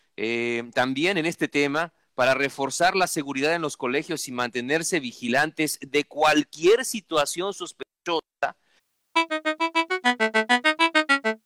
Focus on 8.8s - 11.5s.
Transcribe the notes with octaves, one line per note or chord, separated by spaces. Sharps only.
E4
D#4
D#4
E4
E4
F#4
B3
A3
A3
B3
D#4
E4
D#4
C#4
A3